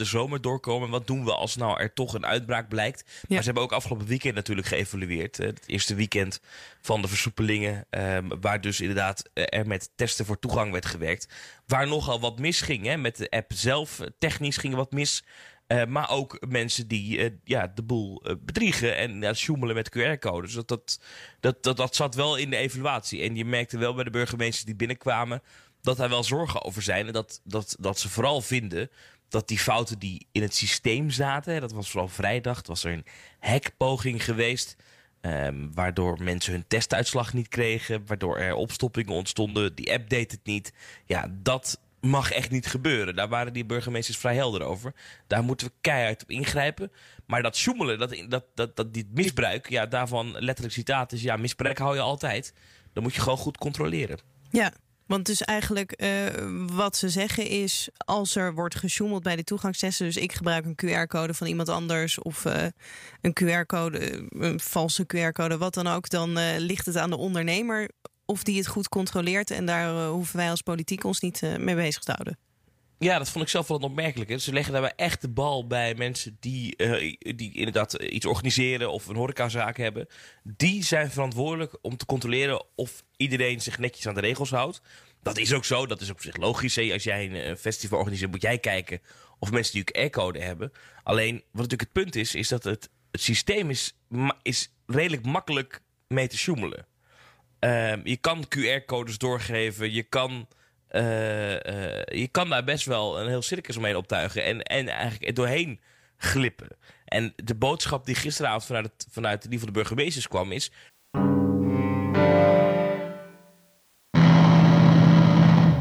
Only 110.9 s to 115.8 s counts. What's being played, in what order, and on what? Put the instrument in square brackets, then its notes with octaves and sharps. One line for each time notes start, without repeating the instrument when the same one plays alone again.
[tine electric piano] G2 C#3
[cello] C3
[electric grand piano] D3 G3 D4 [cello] F3 [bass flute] D5
[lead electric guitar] E2 C3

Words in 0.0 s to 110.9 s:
de zomer doorkomen. En wat doen we als nou er toch een uitbraak blijkt. Ja. Maar ze hebben ook afgelopen weekend natuurlijk geëvalueerd. Uh, het eerste weekend van de versoepelingen. waar dus inderdaad er met testen voor toegang werd gewerkt. Waar nogal wat misging. Hè? Met de app zelf. Technisch ging wat mis. Uh, maar ook mensen die uh, ja, de boel uh, bedriegen en uh, sjoemelen met QR-codes. Dat, dat, dat, dat, dat zat wel in de evaluatie. En je merkte wel bij de burgemeesters die binnenkwamen dat daar wel zorgen over zijn. En dat, dat, dat ze vooral vinden dat die fouten die in het systeem zaten, dat was vooral vrijdag, was er een hackpoging geweest. Um, waardoor mensen hun testuitslag niet kregen, waardoor er opstoppingen ontstonden. Die app deed het niet. Ja, dat mag echt niet gebeuren. Daar waren die burgemeesters vrij helder over. Daar moeten we keihard op ingrijpen. Maar dat sjoemelen, dat, dat, dat, dat dit misbruik, ja, daarvan letterlijk citaat is, ja, misbruik hou je altijd. Dan moet je gewoon goed controleren. Ja, want dus eigenlijk uh, wat ze zeggen is, als er wordt gesjoemeld bij de toegangstesten, dus ik gebruik een QR-code van iemand anders of uh, een QR-code, een valse QR-code, wat dan ook, dan uh, ligt het aan de ondernemer of die het goed controleert. En daar uh, hoeven wij als politiek ons niet uh, mee bezig te houden. Ja, dat vond ik zelf wel opmerkelijk. Hè. Ze leggen daarbij echt de bal bij mensen die, uh, die inderdaad iets organiseren of een horecazaak hebben. Die zijn verantwoordelijk om te controleren of iedereen zich netjes aan de regels houdt. Dat is ook zo, dat is op zich logisch. Als jij een festival organiseert, moet jij kijken of mensen die een code hebben. Alleen, wat natuurlijk het punt is, is dat het, het systeem is, is redelijk makkelijk mee te sjoemelen. Um, je kan QR-codes doorgeven. Je kan, uh, uh, je kan daar best wel een heel circus omheen optuigen. En, en eigenlijk doorheen glippen. En de boodschap die gisteravond vanuit, het, vanuit die van de burgemeesters kwam is...